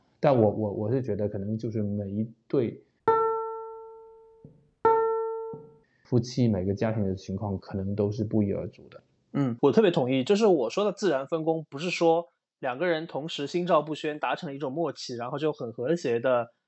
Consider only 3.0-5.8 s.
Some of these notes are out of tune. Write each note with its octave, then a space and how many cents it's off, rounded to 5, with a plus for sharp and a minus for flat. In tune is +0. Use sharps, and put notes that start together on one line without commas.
A4 +30
A4 +35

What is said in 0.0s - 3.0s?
但我我我是觉得，可能就是每一对